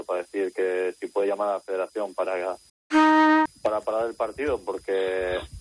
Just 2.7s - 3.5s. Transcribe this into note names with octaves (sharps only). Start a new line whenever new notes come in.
D#4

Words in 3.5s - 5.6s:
para parar el partido porque